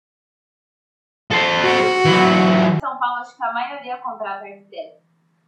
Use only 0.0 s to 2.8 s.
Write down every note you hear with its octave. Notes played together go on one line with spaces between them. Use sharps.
A4 C5
F#4
E3 F#3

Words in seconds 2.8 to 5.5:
São Paulo, acho que a maioria contrata arquiteto.